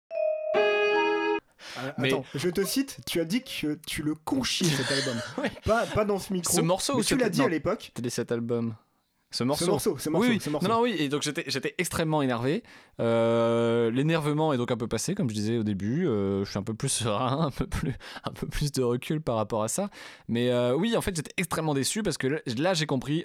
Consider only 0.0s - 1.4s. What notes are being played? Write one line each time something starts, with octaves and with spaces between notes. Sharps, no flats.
D#5 E5
G#4
E4 A#5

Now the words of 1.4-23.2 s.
Ah, Mais- Attends, je te cite, tu as dit que tu le conchies cet album. Ouais. pas, pas dans ce micro. Ce morceau mais tu l'as dit non. à l'époque. C'était cet album. Ce morceau. Ce morceau, ce morceau, oui, oui. ce morceau. Non, non, oui, et donc j'étais, j'étais extrêmement énervé. Euh, l'énervement est donc un peu passé, comme je disais au début. Euh, je suis un peu plus serein, un peu plus, un peu plus de recul par rapport à ça. Mais euh, oui, en fait, j'étais extrêmement déçu parce que là, j'ai compris,